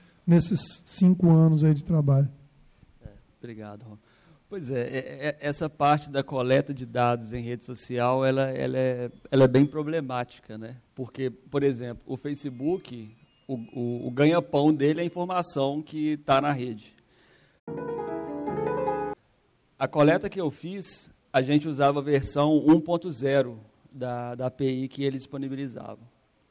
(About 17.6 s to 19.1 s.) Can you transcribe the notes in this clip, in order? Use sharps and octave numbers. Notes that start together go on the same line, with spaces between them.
D2 C#3 E3 A#4
B4
A#4
G#4
E4
D4
D2 D3 F3 G#4
A4
B4
C5
G#4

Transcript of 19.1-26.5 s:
A coleta que eu fiz, a gente usava a versão 1.0 da, da API que eles disponibilizavam.